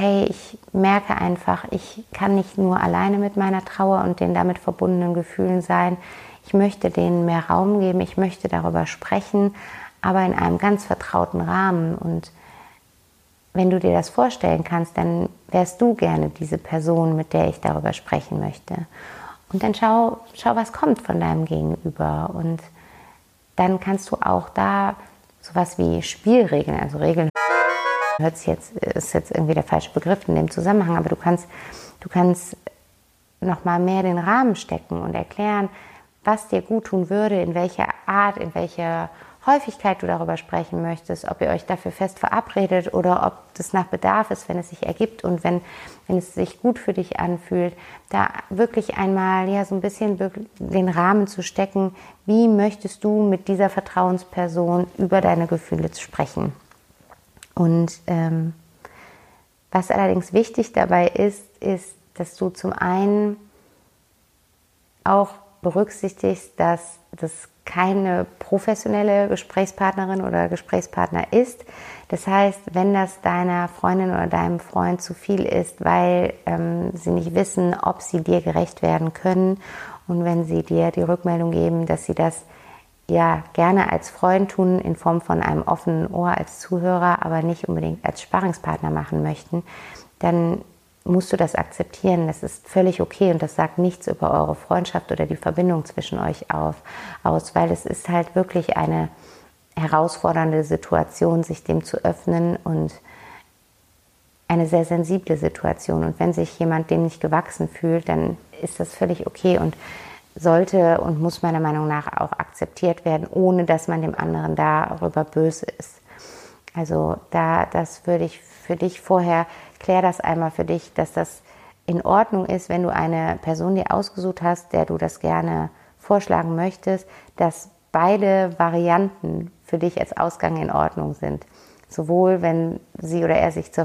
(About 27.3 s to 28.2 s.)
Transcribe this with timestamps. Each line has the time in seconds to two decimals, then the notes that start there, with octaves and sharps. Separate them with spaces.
27.36 A#4 D#5 G#5 B5
27.49 F4 B4 C5 D#5 F5
27.69 B5 C#6
27.85 B4 C#5
28.01 D#5 G#5